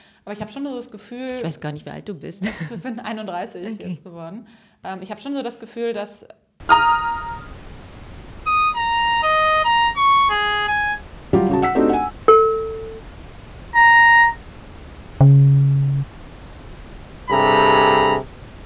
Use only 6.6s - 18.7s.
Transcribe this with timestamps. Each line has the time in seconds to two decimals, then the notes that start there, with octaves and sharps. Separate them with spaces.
6.69 A#5 D#6 F6
8.46 D#6
8.76 A#5
9.23 D#5
9.65 A#5
9.97 C#6
10.30 G#4
10.68 G#5
11.33 F#3 G3 F4 G4
11.49 C#3 F#4 A5
11.62 F#5 E6 B6
11.75 A3 C4 D4 D#4 F#4 G4
11.89 F#5 G#5
12.28 A4
13.75 A#5
15.21 C#3
17.30 G2 C3 G#4 A4 A#5 B5